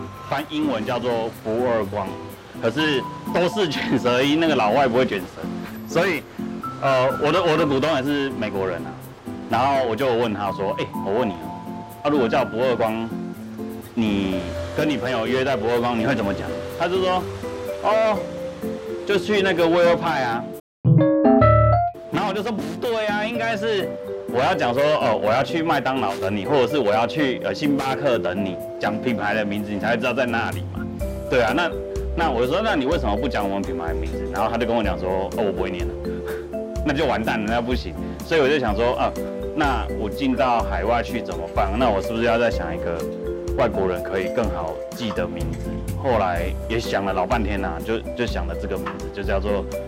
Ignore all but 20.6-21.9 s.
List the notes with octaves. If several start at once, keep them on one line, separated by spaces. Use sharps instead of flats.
B2 D3 E3
D#4 C#5
A#3 C4 G#4 E5 G5
D2 A2 D5 D#5 E6 B6
F5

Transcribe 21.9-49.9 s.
然后我就说不对啊，应该是我要讲说，哦，我要去麦当劳等你，或者是我要去呃星巴克等你，讲品牌的名字，你才会知道在哪里嘛，对啊，那。那我就说，那你为什么不讲我们品牌的名字？然后他就跟我讲说，哦，我不会念了，那就完蛋了，那不行。所以我就想说，啊，那我进到海外去怎么办？那我是不是要再想一个外国人可以更好记的名字？后来也想了老半天呐、啊，就就想了这个名字，就叫做